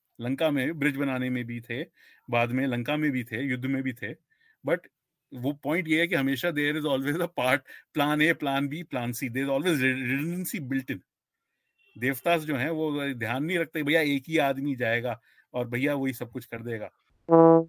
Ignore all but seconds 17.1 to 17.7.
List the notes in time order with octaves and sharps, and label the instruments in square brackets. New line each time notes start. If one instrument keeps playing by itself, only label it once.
[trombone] E3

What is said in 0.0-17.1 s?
लंका में ब्रिज बनाने में भी थे, बाद में लंका में भी थे, युद्ध में भी थे। बट वो पॉइंट ये है कि हमेशा there is always a part plan A plan B plan C there always redundancy built in देवतास जो है वो ध्यान नहीं रखते भैया एक ही आदमी जाएगा और भैया वही सब कुछ कर देगा।